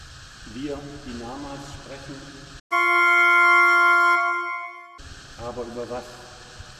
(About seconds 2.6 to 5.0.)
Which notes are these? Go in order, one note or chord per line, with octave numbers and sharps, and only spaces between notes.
F4 C6 C#6